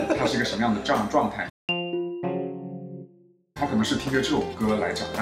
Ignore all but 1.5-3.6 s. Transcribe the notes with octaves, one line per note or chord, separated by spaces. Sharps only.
F3 F7
F4
C#3 F3 F#3